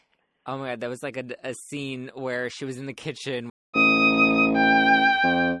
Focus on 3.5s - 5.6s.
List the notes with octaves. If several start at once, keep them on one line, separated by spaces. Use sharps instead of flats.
A1 D#6
G5
F2